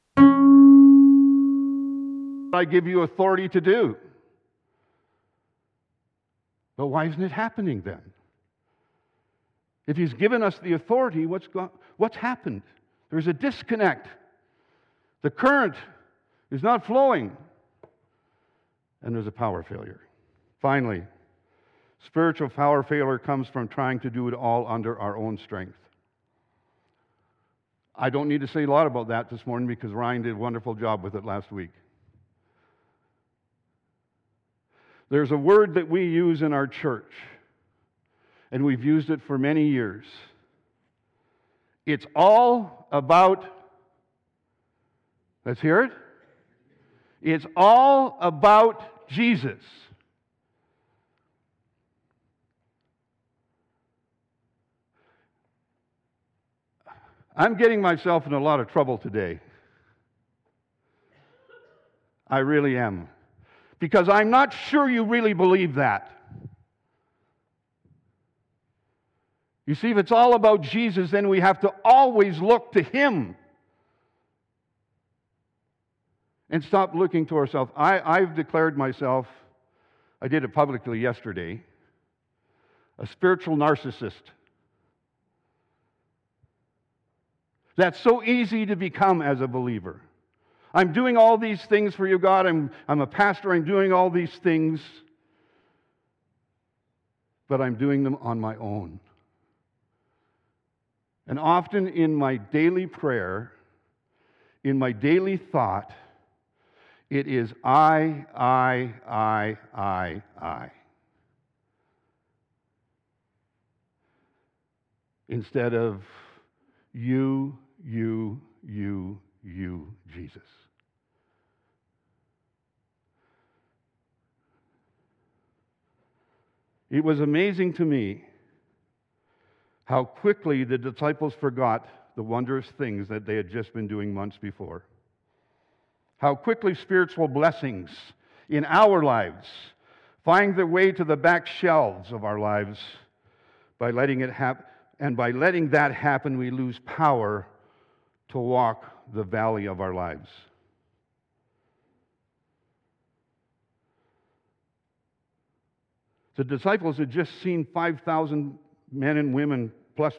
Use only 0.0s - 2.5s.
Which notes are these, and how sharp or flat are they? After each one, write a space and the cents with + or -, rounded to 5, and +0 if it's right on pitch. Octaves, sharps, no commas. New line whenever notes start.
C#4 -5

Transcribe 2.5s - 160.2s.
I give you authority to do. But why isn't it happening then? If He's given us the authority, what's, go- what's happened? There's a disconnect. The current is not flowing, and there's a power failure. Finally, spiritual power failure comes from trying to do it all under our own strength. I don't need to say a lot about that this morning because Ryan did a wonderful job with it last week. There's a word that we use in our church, and we've used it for many years. It's all about, let's hear it. It's all about Jesus. I'm getting myself in a lot of trouble today. I really am. Because I'm not sure you really believe that. You see, if it's all about Jesus, then we have to always look to Him and stop looking to ourselves. I, I've declared myself, I did it publicly yesterday, a spiritual narcissist. That's so easy to become as a believer. I'm doing all these things for you, God. I'm, I'm a pastor. I'm doing all these things. But I'm doing them on my own. And often in my daily prayer, in my daily thought, it is I, I, I, I, I. Instead of you, you, you, you, Jesus. It was amazing to me how quickly the disciples forgot the wondrous things that they had just been doing months before. How quickly spiritual blessings in our lives, find their way to the back shelves of our lives by letting it happen. And by letting that happen, we lose power to walk the valley of our lives. The disciples had just seen 5,000 men and women, plus